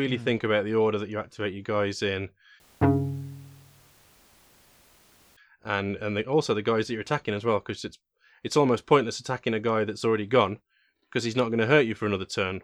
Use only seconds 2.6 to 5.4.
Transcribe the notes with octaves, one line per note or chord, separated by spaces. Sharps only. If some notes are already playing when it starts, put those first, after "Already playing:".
G2 C#3 C#4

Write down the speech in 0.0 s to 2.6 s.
really think about the order that you activate your guys in,